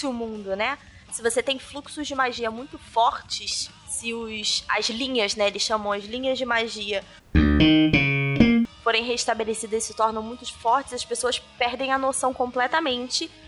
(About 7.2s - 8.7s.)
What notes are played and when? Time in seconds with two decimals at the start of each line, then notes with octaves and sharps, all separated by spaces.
7.35 D2
7.60 D#3
7.93 C#3
8.40 A#3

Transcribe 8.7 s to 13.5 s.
forem restabelecidas e se tornam muito fortes, as pessoas perdem a noção completamente